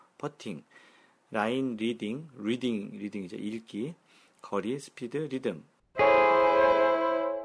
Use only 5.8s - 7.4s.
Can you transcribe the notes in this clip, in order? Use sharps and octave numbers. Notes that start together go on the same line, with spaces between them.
E4 G#4 A4 C5 C#5 G#5